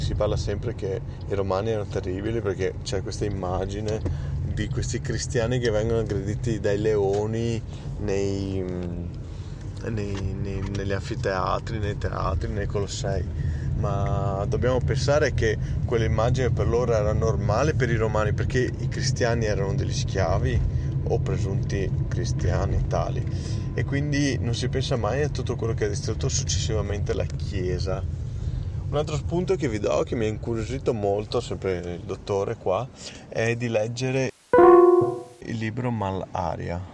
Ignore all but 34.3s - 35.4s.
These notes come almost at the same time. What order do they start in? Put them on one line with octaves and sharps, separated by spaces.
B4 F4 F#4